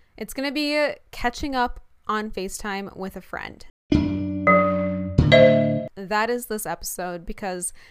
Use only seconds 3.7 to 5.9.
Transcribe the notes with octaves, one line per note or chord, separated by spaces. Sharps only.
F#2 D4
F#3
A2 D3
C5 D#5 E5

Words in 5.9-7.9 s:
That is this episode because